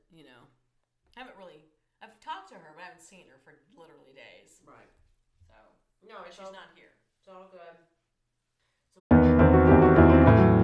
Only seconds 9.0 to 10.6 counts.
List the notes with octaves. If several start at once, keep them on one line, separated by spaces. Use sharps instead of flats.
E2 D#3 B3
E2 D#3 C4
F#4
E2 D#3 G4
F#4
E2 D#3 E4
C4
A2 E3
F#3